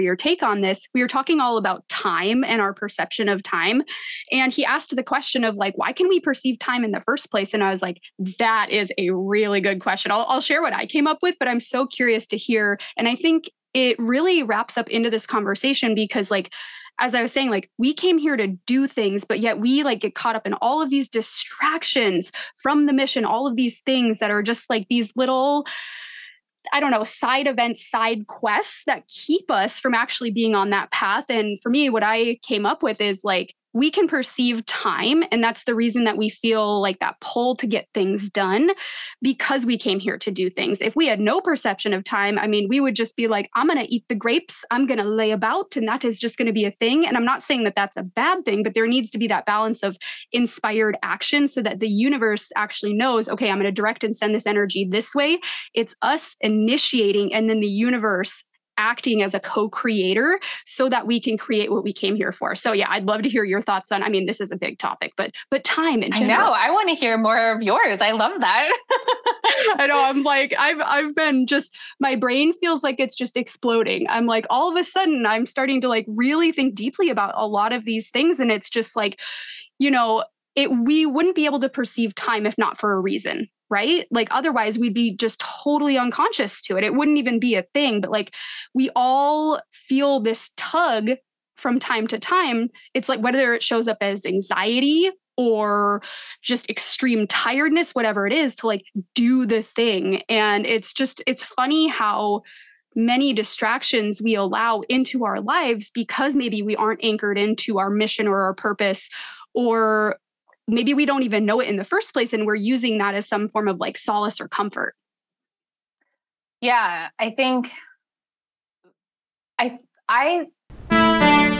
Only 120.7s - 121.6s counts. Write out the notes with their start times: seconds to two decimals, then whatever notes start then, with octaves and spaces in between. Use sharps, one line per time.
120.91 A3 E4
121.21 F#3 D4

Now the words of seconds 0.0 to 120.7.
your take on this. We were talking all about time and our perception of time. And he asked the question of, like, why can we perceive time in the first place? And I was like, that is a really good question. I'll, I'll share what I came up with, but I'm so curious to hear. And I think it really wraps up into this conversation because like as I was saying, like we came here to do things, but yet we like get caught up in all of these distractions from the mission, all of these things that are just like these little, I don't know, side events, side quests that keep us from actually being on that path. And for me, what I came up with is like, we can perceive time. And that's the reason that we feel like that pull to get things done because we came here to do things. If we had no perception of time, I mean, we would just be like, I'm going to eat the grapes, I'm going to lay about, and that is just going to be a thing. And I'm not saying that that's a bad thing, but there needs to be that balance of inspired action so that the universe actually knows, okay, I'm going to direct and send this energy this way. It's us initiating, and then the universe acting as a co-creator so that we can create what we came here for. So yeah, I'd love to hear your thoughts on I mean this is a big topic, but but time in general. I know. I want to hear more of yours. I love that. I know. I'm like I've I've been just my brain feels like it's just exploding. I'm like all of a sudden I'm starting to like really think deeply about a lot of these things and it's just like you know, it we wouldn't be able to perceive time if not for a reason right? Like otherwise we'd be just totally unconscious to it. It wouldn't even be a thing, but like we all feel this tug from time to time. It's like whether it shows up as anxiety or just extreme tiredness, whatever it is, to like do the thing. And it's just, it's funny how many distractions we allow into our lives because maybe we aren't anchored into our mission or our purpose or maybe we don't even know it in the first place and we're using that as some form of like solace or comfort. Yeah i think i i